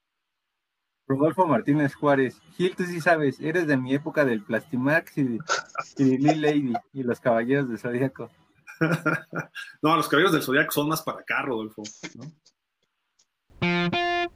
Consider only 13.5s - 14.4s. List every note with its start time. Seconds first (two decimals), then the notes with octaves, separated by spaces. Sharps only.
13.62 F3
13.94 F4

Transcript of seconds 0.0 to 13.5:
Rodolfo Martínez Juárez, Gil, tú sí sabes, eres de mi época del Plastimax y, y Lil Lady y los Caballeros del Zodíaco. no, los caballeros del Zodiaco son más para acá, Rodolfo, ¿no?